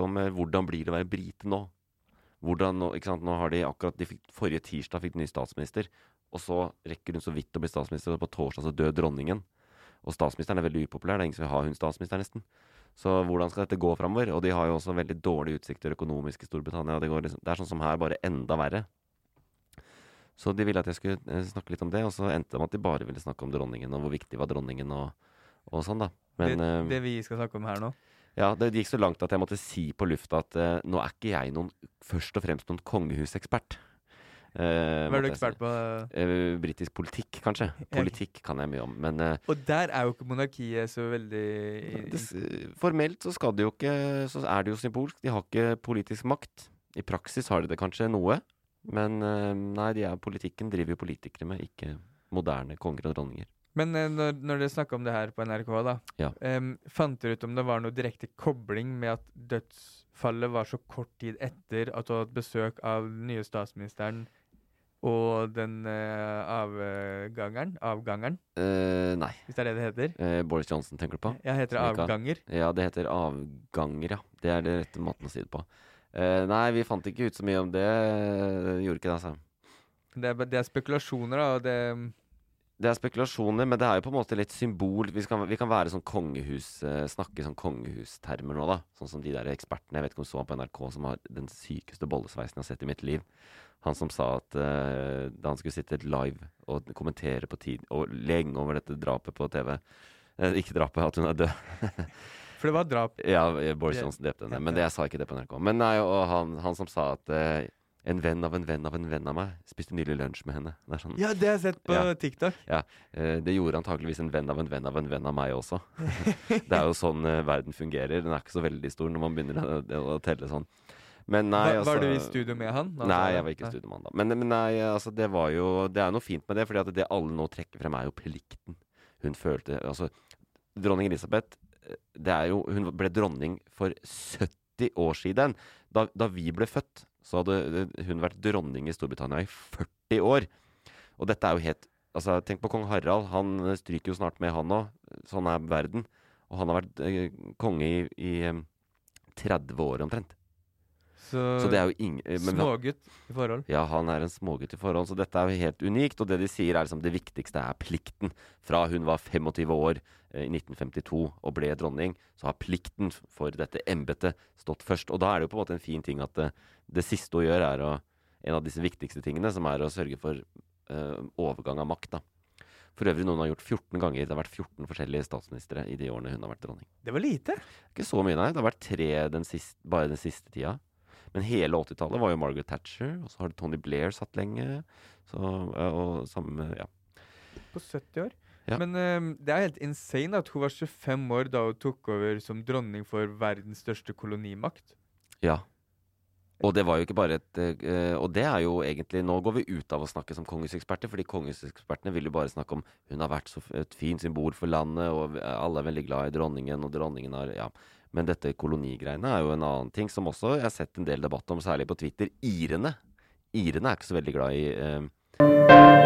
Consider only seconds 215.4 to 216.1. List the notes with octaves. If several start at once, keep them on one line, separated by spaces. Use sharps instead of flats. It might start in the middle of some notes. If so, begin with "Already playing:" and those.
Already playing: D3 D5
D3 C5 F5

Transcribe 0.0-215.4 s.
om eh, hvordan blir det å være brite nå. Hvordan ikke sant, nå har de akkurat de fikk, Forrige tirsdag fikk de ny statsminister, og så rekker hun så vidt å bli statsminister, og på torsdag så dør dronningen. Og statsministeren er veldig upopulær, det er ingen som vil ha hun statsminister, nesten. Så hvordan skal dette gå framover? Og de har jo også veldig dårlige utsikter økonomisk i Storbritannia. Det, går liksom, det er sånn som her, bare enda verre. Så de ville at jeg skulle eh, snakke litt om det, og så endte det med at de bare ville snakke om dronningen, og hvor viktig var dronningen, og, og sånn, da. Men det, eh, det vi skal snakke om her nå. ja, det gikk så langt at jeg måtte si på lufta at uh, nå er ikke jeg noen, først og fremst noen kongehusekspert. Uh, Hva er du ekspert på? Uh, Britisk politikk, kanskje. Politikk kan jeg mye om, men uh, Og der er jo ikke monarkiet så veldig det, formelt så skal det jo ikke Så er det jo symbolsk. De har ikke politisk makt. I praksis har de det kanskje noe, men eh, nei, de er, politikken driver jo politikere med, ikke moderne konger og dronninger. Men eh, når, når dere snakka om det her på NRK, da, Ja. um, fant dere ut om det var noe direkte kobling med at dødsfallet var så kort tid etter at du hadde hatt besøk av den nye statsministeren og den uh, avgangeren? Avgangeren, Uh, nei. hvis det er det det heter? Uh, Boris Johnson tenker du på? Ja, heter det avganger. Ja, det heter avganger, ja. Det er det rette måten å si det på. Eh, nei, vi fant ikke ut så mye om det. Gjorde ikke det, altså. Det er, det er spekulasjoner, da, og det Det er spekulasjoner, men det er jo på en måte litt symbol. Vi, skal, vi kan være sånn kongehus uh, Snakke sånn kongehustermer nå, da. Sånn som de der ekspertene Jeg vet ikke om du så han på NRK som har den sykeste bollesveisen jeg har sett i mitt liv. Han som sa at uh, da han skulle sitte live og kommentere på tid og lenge over dette drapet på TV eh, Ikke drapet, at hun er død. For det var drap. Ja, Boris Johnson drepte henne. Men det, jeg sa ikke det på NRK. Men nei, og han, han som sa at eh, en venn av en venn av en venn av meg spiste nylig lunsj med henne. Det er sånn Ja, det har jeg sett på Ja. TikTok. Ja, eh, det gjorde antakeligvis en venn av en venn av en venn av meg også. det er jo sånn eh, verden fungerer. Den er ikke så veldig stor når man begynner å, å telle sånn. Men nei, Var, var altså du i studio med han? da Nei, jeg var ikke i studio med han da. Men, men nei, altså det var jo Det er noe fint med det, fordi at det alle nå trekker frem, er jo plikten. Hun følte Altså, dronning Elisabeth Det er jo Hun ble dronning for 70 år siden. Da, da vi ble født, så hadde eh, hun vært dronning i Storbritannia i 40 år. Og dette er jo helt Altså, tenk på kong Harald. Han eh, stryker jo snart med, han òg. sånn er verden. Og han har vært eh, konge i, i eh, 30 år omtrent. Så, Så det er jo ingen eh, smågutt i forhold. Ja, han er en smågutt i forhold, så dette er jo helt unikt. Og det de sier er liksom det viktigste er plikten. Fra hun var 25 år eh, i 1952 og ble dronning, så har plikten for dette embetet stått først. Og da er det jo på en måte en fin ting at det, det siste hun gjør, er å En av disse viktigste tingene, som er å sørge for eh, overgang av makt, da. For øvrig noen har gjort 14 ganger. Det har vært 14 forskjellige statsministre i de årene hun har vært dronning. Det var lite. Ikke så mye, nei. Det har vært tre den siste, bare den siste tida. Men hele 80-tallet var jo Margaret Thatcher, og så har Tony Blair satt lenge. Så, og sammen med Ja. På 70 år. Ja. Men um, det er helt insane at hun var 25 år da hun tok over som dronning for verdens største kolonimakt. ja. Og det var jo ikke bare et eh, Og det er jo egentlig Nå går vi ut av å snakke som kongeseksperter, fordi kongesekspertene vil jo bare snakke om hun har vært så et fint symbol for landet, og alle er veldig glad i dronningen, og dronningen har Ja. Men dette kolonigreiene er jo en annen ting som også jeg har sett en del debatt om, særlig på Twitter. Irene. Irene er ikke så veldig glad i eh,